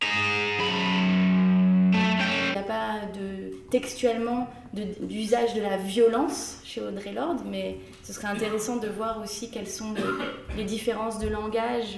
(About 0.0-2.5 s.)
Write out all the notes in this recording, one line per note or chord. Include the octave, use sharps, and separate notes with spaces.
G#4 A#5
F#2 B5
A3
C#4 G5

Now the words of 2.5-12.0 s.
a pas de, textuellement d'usage de, la violence chez Audrey Lorde, mais ce serait intéressant de voir aussi quelles sont les, différences de langage